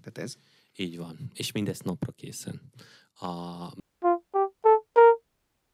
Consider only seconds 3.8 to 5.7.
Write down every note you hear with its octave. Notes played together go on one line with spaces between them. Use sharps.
F4
G4
A4
A#4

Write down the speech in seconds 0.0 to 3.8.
Tehát ez? Így van. És mindezt napra készen. A